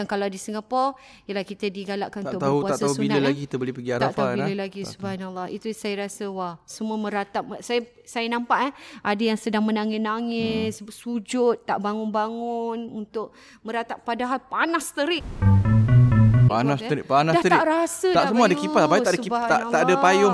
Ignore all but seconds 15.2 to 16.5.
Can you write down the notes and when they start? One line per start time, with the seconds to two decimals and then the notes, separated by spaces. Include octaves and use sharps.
15.42 G2
15.65 A2
15.88 B2
16.12 A2
16.34 B2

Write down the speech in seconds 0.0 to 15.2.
Dan kalau di Singapura, ialah kita digalakkan Tak untuk tahu berpuasa tak tahu bila sunat, eh. lagi kita boleh pergi Tak Arafah tahu bila nah. lagi subhanallah. Itu saya rasa wah, semua meratap. Saya saya nampak eh ada yang sedang menangis-nangis, hmm. sujud, tak bangun-bangun untuk meratap padahal panas terik.